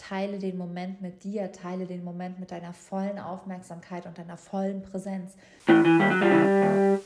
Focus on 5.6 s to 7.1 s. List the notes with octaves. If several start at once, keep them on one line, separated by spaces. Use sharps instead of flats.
A2 E3
E3
D#2 G3
F#3
F3 G3
C#3 E3
D#2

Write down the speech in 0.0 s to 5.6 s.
Teile den Moment mit dir, teile den Moment mit deiner vollen Aufmerksamkeit und deiner vollen Präsenz